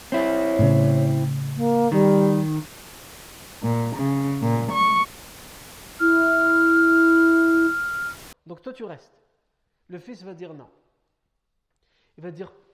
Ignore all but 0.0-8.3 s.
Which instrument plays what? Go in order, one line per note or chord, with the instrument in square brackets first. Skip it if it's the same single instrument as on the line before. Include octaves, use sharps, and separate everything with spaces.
[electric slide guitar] C4 E4 [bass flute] C#5
[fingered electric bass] A2 C#3
[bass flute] A#3
[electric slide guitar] D#3 [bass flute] G3
[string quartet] A#2
C#3
A#2
C#6
[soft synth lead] E4 [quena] F6